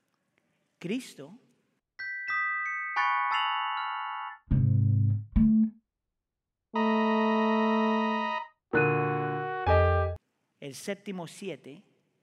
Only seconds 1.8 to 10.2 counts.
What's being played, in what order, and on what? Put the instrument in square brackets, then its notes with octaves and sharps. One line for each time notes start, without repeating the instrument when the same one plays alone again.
[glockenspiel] G6 B6
D#6 G6 B6 E7
C#7
G#5 B5 C#6 F#6 A6 C#7
A5 E6 A6 C7 F7 F#7
F6
[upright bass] G#2 C3
A3
[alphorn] A3 [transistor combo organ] D#5 A#5 B5
[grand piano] A#2 D3 [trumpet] F#4 [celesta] A#4 F#6 D#7
[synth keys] F2 A4 D#5 [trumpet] G4 [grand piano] G#5